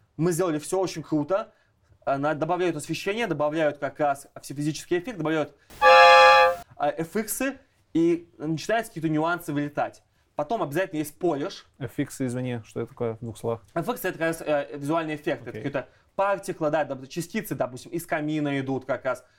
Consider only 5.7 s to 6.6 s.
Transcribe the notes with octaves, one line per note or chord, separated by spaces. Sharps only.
C5 D5 F5 G#5 E6 G#6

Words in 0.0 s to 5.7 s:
мы сделали все очень круто, э, добавляют освещение, добавляют как раз все физический эффект, добавляют